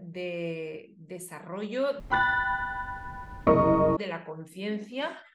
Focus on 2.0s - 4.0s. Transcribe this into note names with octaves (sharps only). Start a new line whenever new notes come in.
G5 B5 F#6 A6
F#1 C2 E3 A#4 D#5 C#6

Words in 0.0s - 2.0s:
de desarrollo